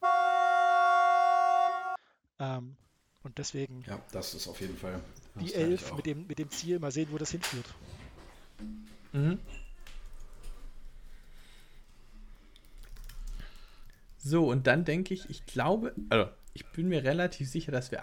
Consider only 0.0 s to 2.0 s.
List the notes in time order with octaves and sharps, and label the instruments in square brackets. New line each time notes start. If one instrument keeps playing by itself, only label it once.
[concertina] F#4 F5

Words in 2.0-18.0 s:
Ähm, und deswegen. Ja, das ist auf jeden Fall. Die Elf mit dem, mit dem Ziel, mal sehen, wo das hinführt. Mhm. So, und dann denke ich, ich glaube, also ich bin mir relativ sicher, dass wir